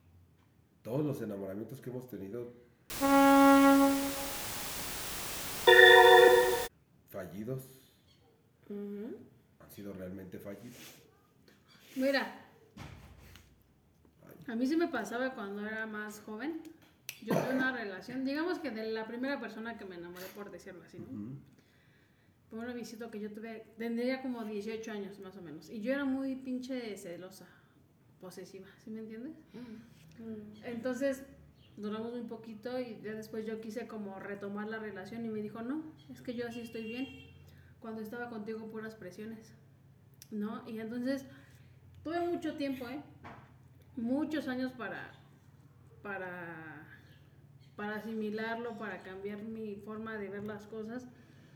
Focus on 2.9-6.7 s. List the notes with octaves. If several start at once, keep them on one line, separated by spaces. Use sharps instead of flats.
C#4
F#4 A#4 B4 A#5 A6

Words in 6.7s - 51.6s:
fallidos han sido realmente fallidos. Mira, a mí sí me pasaba cuando era más joven. Yo tuve una relación, digamos que de la primera persona que me enamoré, por decirlo así, ¿no? Fue un visito que yo tuve, tendría como 18 años más o menos. Y yo era muy pinche celosa, posesiva, ¿sí me entiendes? Entonces duramos muy poquito y ya después yo quise como retomar la relación y me dijo, no, es que yo así estoy bien. Cuando estaba contigo puras presiones, ¿no? Y entonces tuve mucho tiempo, ¿eh? Muchos años para, para, para asimilarlo, para cambiar mi forma de ver las cosas.